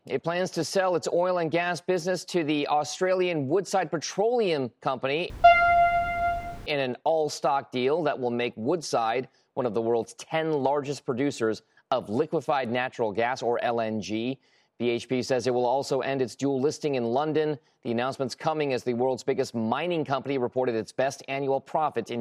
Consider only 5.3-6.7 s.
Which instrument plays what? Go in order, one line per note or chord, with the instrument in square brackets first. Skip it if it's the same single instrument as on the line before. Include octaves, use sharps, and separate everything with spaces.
[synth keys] F5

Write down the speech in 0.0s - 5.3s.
It plans to sell its oil and gas business to the Australian Woodside Petroleum Company